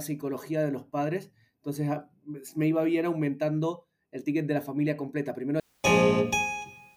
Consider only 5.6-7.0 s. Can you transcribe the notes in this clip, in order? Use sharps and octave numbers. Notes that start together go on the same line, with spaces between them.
A#1 G#2 F3 G#5
G#5